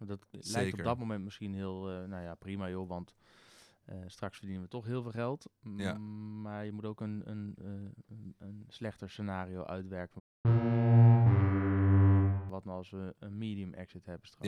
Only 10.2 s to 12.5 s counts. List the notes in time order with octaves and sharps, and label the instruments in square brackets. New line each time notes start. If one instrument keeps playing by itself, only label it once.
[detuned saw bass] A#2
G2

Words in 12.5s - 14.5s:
Wat nou als we een medium exit hebben straks?